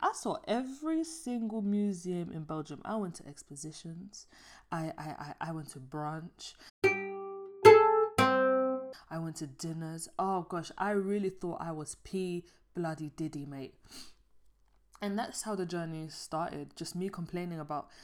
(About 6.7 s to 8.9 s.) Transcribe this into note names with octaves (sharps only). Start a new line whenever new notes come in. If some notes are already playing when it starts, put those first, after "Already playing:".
G4
G#4 A4
C4